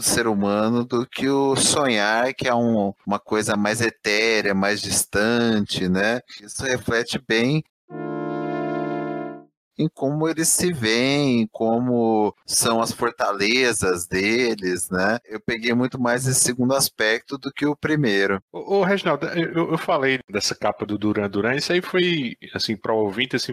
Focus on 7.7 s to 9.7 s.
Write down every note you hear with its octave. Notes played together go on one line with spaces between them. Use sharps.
D#3 A3 D4 E4 F4